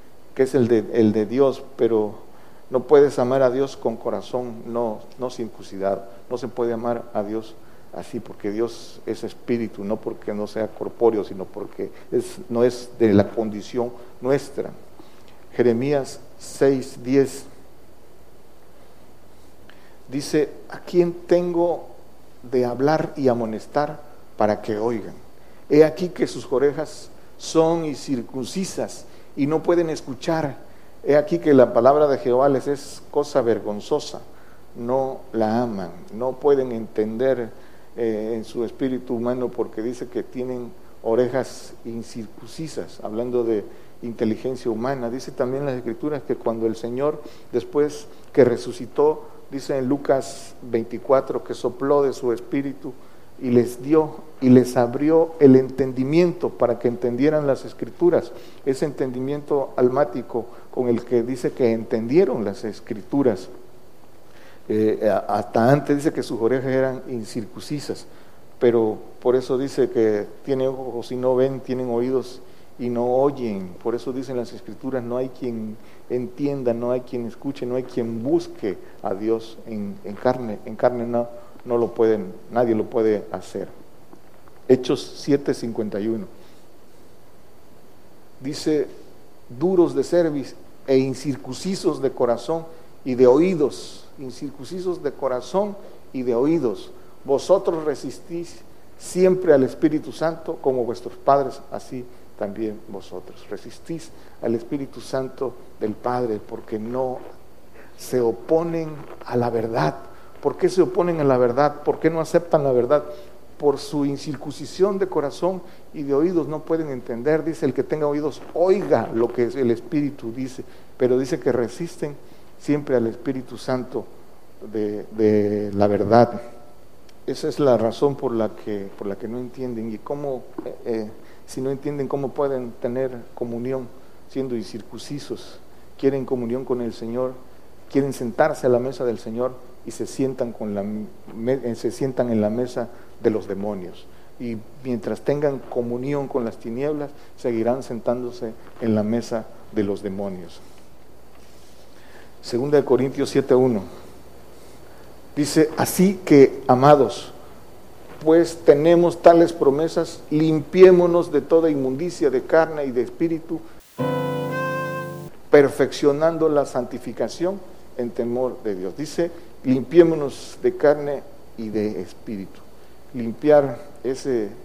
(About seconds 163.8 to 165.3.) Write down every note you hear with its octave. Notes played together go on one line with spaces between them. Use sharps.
G2 D3 F3 C4 B4
C5